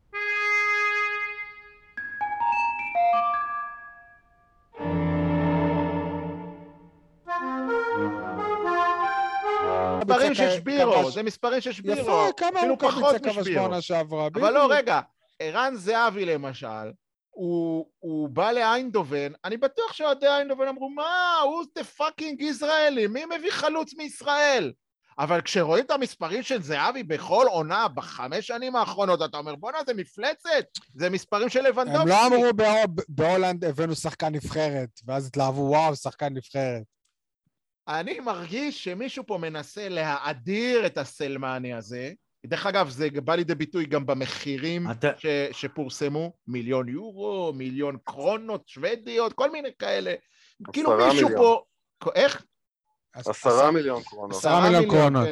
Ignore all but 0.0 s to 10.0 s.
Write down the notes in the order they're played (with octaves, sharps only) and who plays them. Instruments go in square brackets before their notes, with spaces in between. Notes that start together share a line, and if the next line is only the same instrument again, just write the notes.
[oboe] G#4
[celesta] G#6
G#5
A#5
E7
D7
F5
D6
G#6
[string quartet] F2 E3 D4 A4 A#4
[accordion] F4
C4
A#4
G#2
F#2
G#4
F4
G5
G#4
F#2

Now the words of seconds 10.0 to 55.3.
מספרים של שבירו, זה מספרים של שבירו. יפה, כמה הוא כבש. בעונה שעברה. אבל לא. רגע, ערן זהבי למשל, הוא, הוא בא לאיינדובן, אני בטוח שאוהדי איינדובן אמרו, מה, הוא זה fucking ישראלי, מי מביא חלוץ מישראל? אבל כשרואים את המספרים של זהבי בכל עונה בחמש שנים האחרונות, אתה אומר, בואנה, זה מפלצת, זה מספרים של לבנדובסקי. הם לא אמרו בהו- בהולנד הבאנו שחקן נבחרת, ואז התלהבו, וואו, שחקן נבחרת. אני מרגיש שמישהו פה מנסה להאדיר את הסלמני הזה, דרך אגב, זה בא לידי ביטוי גם במחירים אתה- ש, שפורסמו, מיליון יורו, מיליון קרונות שוודיות, כל מיני כאלה. כאילו מישהו מיליון. פה, איך? עשרה מיליון קרונות. עשרה מיליון קרונות.